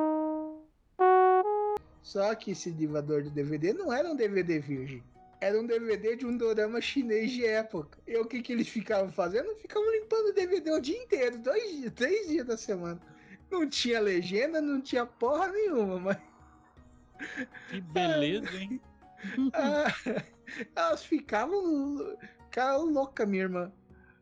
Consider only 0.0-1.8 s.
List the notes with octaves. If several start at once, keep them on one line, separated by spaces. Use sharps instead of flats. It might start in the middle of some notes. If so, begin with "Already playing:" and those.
Already playing: D#4
F#4
G#4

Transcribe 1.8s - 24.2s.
Só que esse limpador de DVD não era um DVD virgem. Era um DVD de um dorama chinês de época. E o que, que eles ficavam fazendo? Ficavam limpando o DVD o dia inteiro, dois dias, três dias da semana. Não tinha legenda, não tinha porra nenhuma, mas Que beleza, hein? ah, elas ficavam, ficavam loucas, minha irmã.